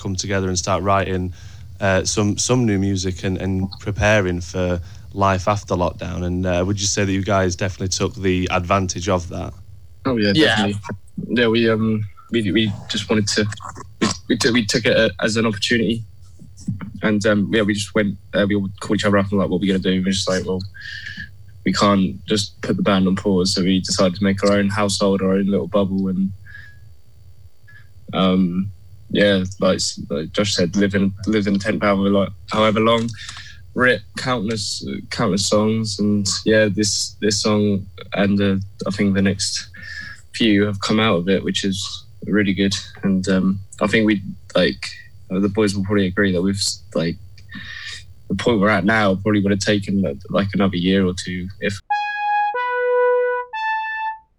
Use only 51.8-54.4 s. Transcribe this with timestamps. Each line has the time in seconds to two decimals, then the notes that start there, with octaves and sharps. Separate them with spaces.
51.90 G#5
52.54 B4
53.53 A5